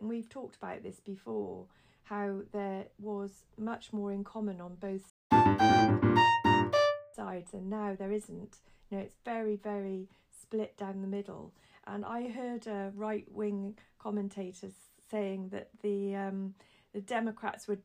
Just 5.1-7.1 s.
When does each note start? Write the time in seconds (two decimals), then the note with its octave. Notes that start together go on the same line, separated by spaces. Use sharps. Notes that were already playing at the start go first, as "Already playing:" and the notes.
5.31 G2 A#2 A5
5.46 G2
5.60 A2 G5
5.69 G2 A#2
5.78 A2
5.88 G2 A#2
6.02 G2 A#2
6.17 A#5
6.44 G2 A#2 A#5
6.73 D5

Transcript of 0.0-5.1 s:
and we've talked about this before. How there was much more in common on both